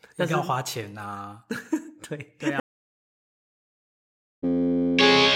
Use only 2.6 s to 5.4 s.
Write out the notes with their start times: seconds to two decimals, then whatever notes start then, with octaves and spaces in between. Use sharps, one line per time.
4.43 F2
5.01 G#3 G#4 C#5